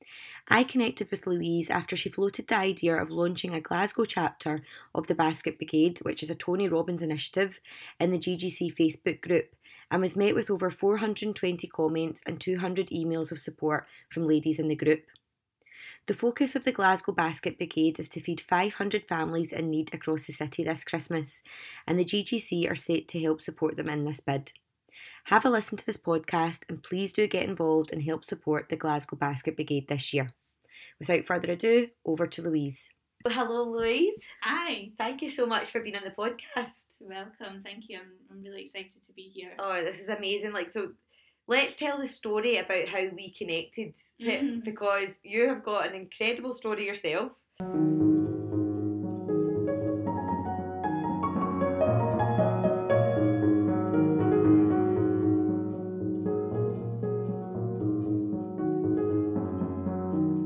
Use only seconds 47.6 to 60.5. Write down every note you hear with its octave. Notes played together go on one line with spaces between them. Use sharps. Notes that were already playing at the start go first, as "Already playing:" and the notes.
Already playing: F#3 F#4
D#3
G#2
G#2
G#2
G#2
F#3
D#3 G#4
G#4
G#2
C#5
G#2
C#5
F#2 A#5
G#5
F#2 A#5
F#5
F#3
D#3 G#5
A#5
F#2
C#6
F#2
C#6
F#3 C#5
D#5
A#2
A#5
A#2
G#5
F#3 D#5
F#3 D#5
A#2 C#5
G#2
G#2
F#3
D#3 A#4
G#2 F#4
G#4
G#2
F#3 F#4
G#2
G#2
F#3
F#3
G#2
F#3 G#4
A#2 G#4
A#4
A#2
F#3 G#4
F#3
F#4
A#2
G#2
G#2
F#3
D#3 F#4
G#2
G#4
G#2
F#2
F#2
F#3
D#3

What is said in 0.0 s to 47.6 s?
I connected with Louise after she floated the idea of launching a Glasgow chapter of the Basket Brigade, which is a Tony Robbins initiative, in the GGC Facebook group, and was met with over 420 comments and 200 emails of support from ladies in the group. The focus of the Glasgow Basket Brigade is to feed 500 families in need across the city this Christmas, and the GGC are set to help support them in this bid. Have a listen to this podcast and please do get involved and help support the Glasgow Basket Brigade this year. Without further ado, over to Louise. Hello, Louise. Hi. Thank you so much for being on the podcast. Welcome. Thank you. I'm, I'm really excited to be here. Oh, this is amazing. Like, so let's tell the story about how we connected to, Mhm. because you have got an incredible story yourself.